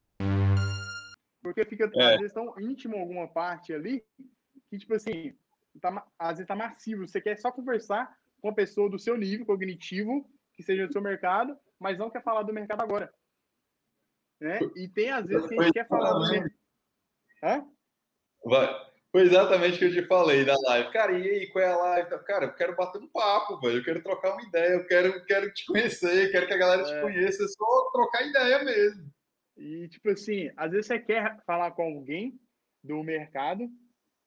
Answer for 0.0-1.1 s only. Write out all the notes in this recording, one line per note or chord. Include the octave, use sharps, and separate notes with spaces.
G2
F6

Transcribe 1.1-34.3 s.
Porque fica, é. às vezes, tão íntimo alguma parte ali, que, tipo assim, tá, às vezes tá massivo. Você quer só conversar com a pessoa do seu nível cognitivo, que seja do seu mercado, mas não quer falar do mercado agora. Né? E tem, às vezes, que a gente quer falar do mercado. Hã? Vai. Foi exatamente o que eu te falei na live. Cara, e aí, qual é a live? Cara, eu quero bater um papo, velho. Eu quero trocar uma ideia, eu quero, quero te conhecer, quero que a galera te é. conheça, é só trocar ideia mesmo. E, tipo assim, às vezes você quer falar com alguém do mercado